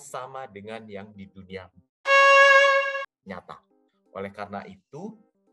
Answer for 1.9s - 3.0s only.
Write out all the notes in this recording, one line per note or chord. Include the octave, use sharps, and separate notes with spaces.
C#5